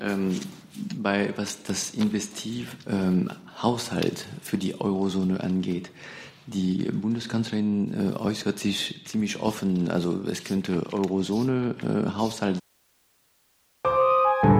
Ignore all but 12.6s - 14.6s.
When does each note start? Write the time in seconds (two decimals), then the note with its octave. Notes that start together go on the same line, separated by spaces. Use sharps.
13.85 C5 D6
13.99 D#6
14.25 G#5
14.43 D2 G2 A#2 D3 A4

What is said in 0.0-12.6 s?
ähm, bei was das Investivhaushalt ähm, für die Eurozone angeht. Die Bundeskanzlerin äh, äußert sich ziemlich offen. Also es könnte Eurozone-Haushalt äh,